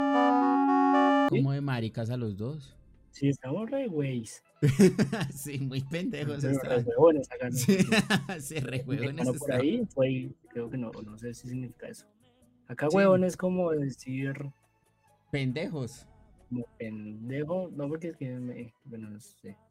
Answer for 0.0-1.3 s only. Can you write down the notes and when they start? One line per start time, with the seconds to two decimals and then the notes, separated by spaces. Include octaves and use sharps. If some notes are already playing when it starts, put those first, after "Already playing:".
Already playing: C#4 D5
0.14 B3
0.41 F#4
0.68 F#4
0.94 D5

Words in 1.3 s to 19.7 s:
como de maricas a los dos. Sí, estamos re güeyes. sí, muy pendejos pero re estaban. huevones acá, ¿no? Sí, sí, re huevones por ahí fue, creo que no, no sé si significa eso. Acá Sí. huevón es como decir Pendejos. como pendejo, no porque es que me, bueno, no sé.